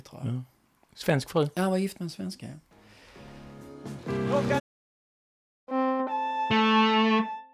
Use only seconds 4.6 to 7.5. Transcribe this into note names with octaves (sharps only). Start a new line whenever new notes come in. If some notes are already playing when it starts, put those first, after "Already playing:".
C4
A5
A3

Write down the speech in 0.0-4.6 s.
tror jag. Ja. Svensk fru. Ja, han var gift med en svenska. Ja. Klockan